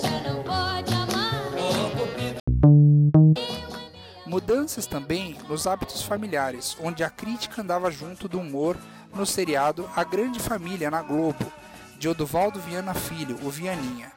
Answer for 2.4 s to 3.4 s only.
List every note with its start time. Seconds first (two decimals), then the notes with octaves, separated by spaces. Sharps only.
2.47 B1
2.63 D3
3.14 D#3